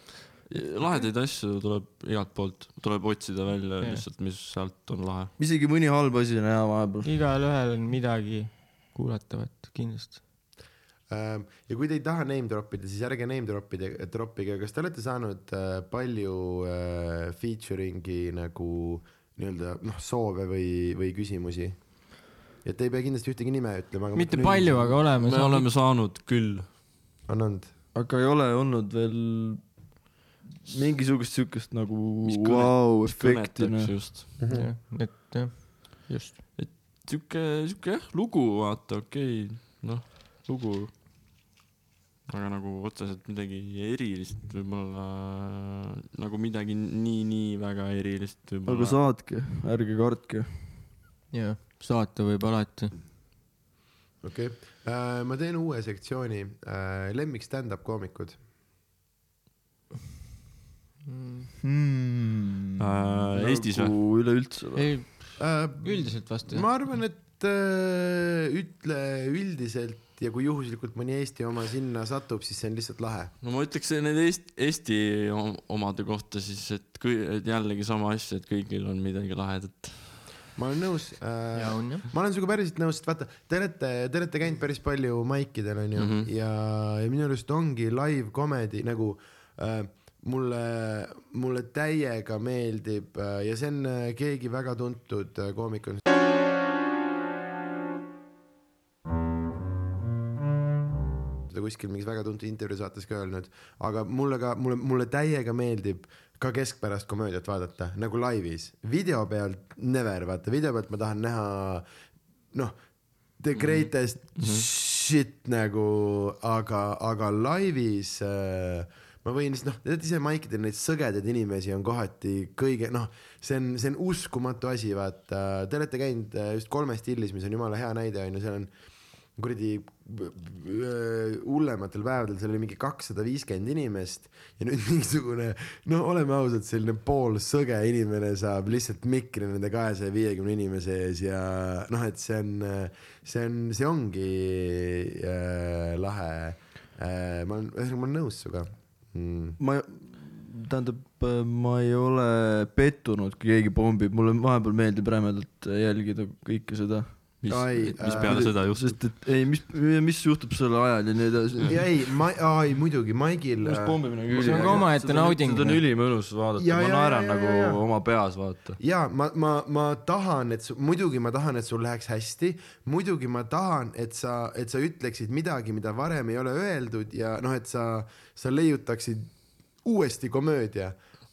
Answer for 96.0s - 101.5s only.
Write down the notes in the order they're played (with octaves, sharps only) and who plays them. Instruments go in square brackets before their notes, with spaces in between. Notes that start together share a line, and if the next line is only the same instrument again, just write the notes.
[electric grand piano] F3 C#4 D4 F#4 C5 C#5
[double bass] E2
F#2
A#2
D3
C2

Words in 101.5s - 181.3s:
seda kuskil mingis väga tuntud intervjuu saates ka öelnud, aga mulle ka, mulle, mulle täiega meeldib ka keskpärast komöödiat vaadata nagu laivis, video pealt never, vaata video pealt ma tahan näha noh, the greatest mm -hmm. Shit nagu, aga, aga laivis äh, ma võin noh, te teate ise maikidel neid sõgedaid inimesi on kohati kõige noh, see on, see on uskumatu asi, vaata, te olete käinud äh, just kolmes stillis, mis on jumala hea näide on ju, seal on kuradi hullematel päevadel seal oli mingi kakssada viiskümmend inimest ja nüüd mingisugune no oleme ausad, selline poolsõge inimene saab lihtsalt mikri nende kahesaja viiekümne inimese ees ja noh, et see on, see on, see ongi äh, lahe äh,. ma olen, ühesõnaga ma olen nõus sinuga mm.. ma, tähendab, ma ei ole pettunud, kui keegi pommib, mulle vahepeal meeldib rämedalt jälgida kõike seda. mis, mis äh, peale seda juhtub? sest et ei, mis, mis juhtub sel ajal ja nii edasi. ja ei, ma, ei muidugi, Maigil mis äh, pommimine See on ka omaette nauding. seda on ülimõnus vaadata, ma ja, naeran ja, ja, nagu ja. oma peas, vaata. ja ma, ma, ma tahan, et su, muidugi ma tahan, et sul läheks hästi, muidugi ma tahan, et sa, et sa ütleksid midagi, mida varem ei ole öeldud ja noh, et sa, sa leiutaksid uuesti komöödia.